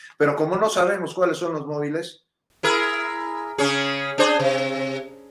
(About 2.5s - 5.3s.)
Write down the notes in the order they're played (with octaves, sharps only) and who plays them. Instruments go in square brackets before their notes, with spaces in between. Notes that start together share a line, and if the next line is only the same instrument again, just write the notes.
[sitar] E4 G#4 A#4
C#3 C#4 G#4
D4 G#4 C5
C3